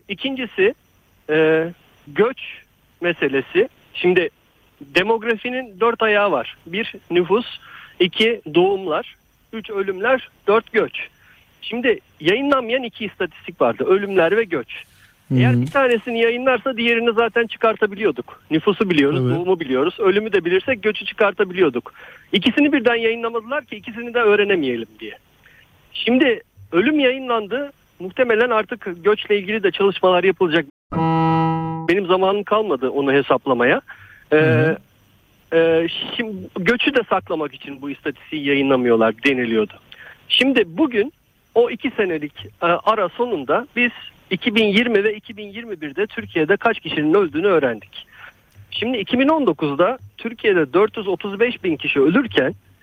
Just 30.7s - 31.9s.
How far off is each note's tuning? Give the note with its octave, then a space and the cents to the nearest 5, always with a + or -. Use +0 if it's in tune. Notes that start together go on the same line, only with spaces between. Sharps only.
E3 -30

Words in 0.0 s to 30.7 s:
İkincisi e, göç meselesi. Şimdi demografinin dört ayağı var. Bir nüfus, iki doğumlar, üç ölümler, dört göç. Şimdi yayınlanmayan iki istatistik vardı. Ölümler ve göç. Eğer bir tanesini yayınlarsa diğerini zaten çıkartabiliyorduk. Nüfusu biliyoruz, Evet. doğumu biliyoruz. Ölümü de bilirsek göçü çıkartabiliyorduk. İkisini birden yayınlamadılar ki ikisini de öğrenemeyelim diye. Şimdi ölüm yayınlandı. Muhtemelen artık göçle ilgili de çalışmalar yapılacak.